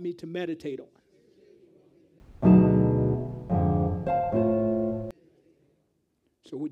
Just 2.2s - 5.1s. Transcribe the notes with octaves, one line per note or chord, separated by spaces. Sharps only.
D2 B2 F#3 D#4 G#4 A5
F2 G#2 D3
C5 F5 A5
A2 F4 C5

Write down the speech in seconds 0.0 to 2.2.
me to meditate on.